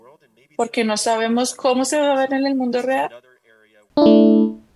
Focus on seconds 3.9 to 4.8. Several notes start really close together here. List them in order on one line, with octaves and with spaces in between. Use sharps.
D4 E4 A3